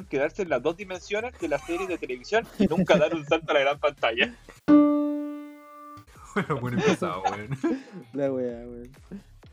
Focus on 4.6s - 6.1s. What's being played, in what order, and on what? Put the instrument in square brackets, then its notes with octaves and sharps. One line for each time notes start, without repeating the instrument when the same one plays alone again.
[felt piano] D4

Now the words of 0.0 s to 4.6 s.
quedarse en las dos dimensiones de la serie de televisión y nunca dar un salto a la gran pantalla.